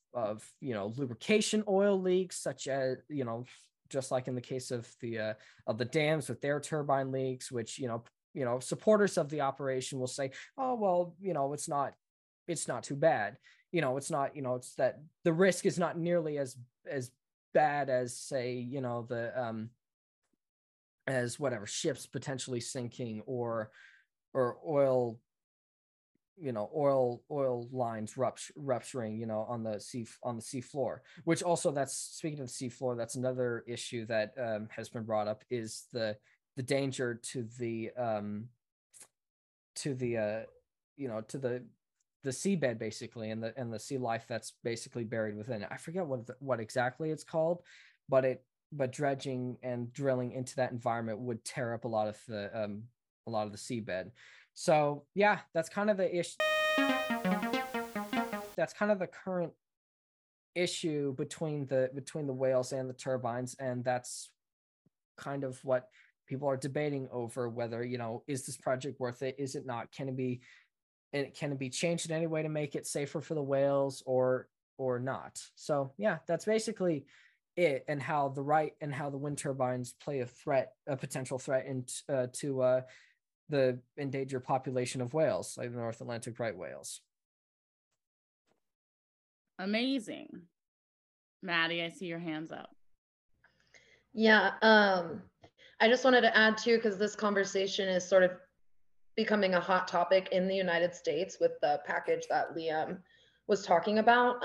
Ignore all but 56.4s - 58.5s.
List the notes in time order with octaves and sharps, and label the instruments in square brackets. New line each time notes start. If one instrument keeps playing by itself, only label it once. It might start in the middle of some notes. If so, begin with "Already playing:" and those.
Already playing: [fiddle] D#5
[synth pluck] C#4
C4
A#3
F#3
G#3
A#3
C4
A#3
G#3
C4
A#3
G#3